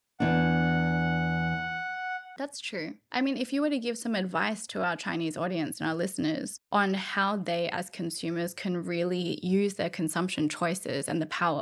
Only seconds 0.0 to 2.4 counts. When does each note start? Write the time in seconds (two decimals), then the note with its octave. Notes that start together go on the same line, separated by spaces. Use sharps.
0.20 E2 D4 F#5